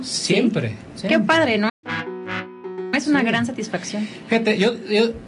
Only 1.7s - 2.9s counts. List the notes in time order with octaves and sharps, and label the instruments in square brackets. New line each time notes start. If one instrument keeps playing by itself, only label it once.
[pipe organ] G#2 E3 A#3 E4 [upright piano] B3
[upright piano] F#3
[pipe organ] G#2 F#3 B3
[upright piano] F#3
F#3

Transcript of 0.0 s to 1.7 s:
Siempre. Qué siempre. padre, ¿no?